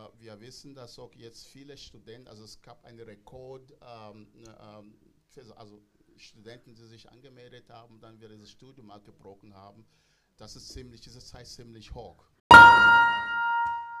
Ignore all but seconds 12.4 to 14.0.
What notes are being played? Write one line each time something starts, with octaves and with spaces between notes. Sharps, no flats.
A#5 F6